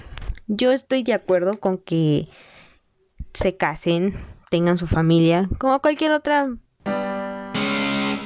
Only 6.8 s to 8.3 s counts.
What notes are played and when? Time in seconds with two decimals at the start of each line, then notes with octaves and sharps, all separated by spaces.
6.86 G3 B3 D4
7.55 G#3 C#4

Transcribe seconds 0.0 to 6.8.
Yo estoy de acuerdo con que se casen, tengan su familia, como cualquier otra